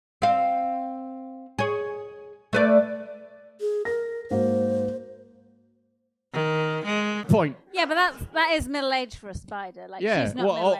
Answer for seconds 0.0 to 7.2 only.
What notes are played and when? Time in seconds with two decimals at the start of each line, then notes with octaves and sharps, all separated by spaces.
0.22 C4 F5
1.59 G#4 C#5
2.53 A3 B4 D5
3.61 G#4
3.85 A#4 A#6
4.31 G#2 A#3 F#4 C5
6.34 D#3
6.85 G#3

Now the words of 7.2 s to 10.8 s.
point? Yeah, but that's that is middle age for a spider. Like yeah. she's not Well, middle all-